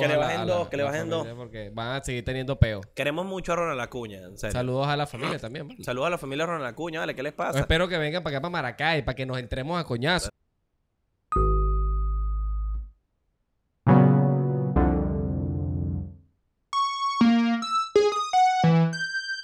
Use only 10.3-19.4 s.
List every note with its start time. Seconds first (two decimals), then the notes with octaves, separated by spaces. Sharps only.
11.32 G#1 D#6
13.87 A#2 C#3 F#3 B3
14.75 C2 F2 D3
16.73 C#6
17.21 A#3
17.62 E6
17.96 G#4
18.12 D#6
18.33 F#5
18.64 E3
18.93 G6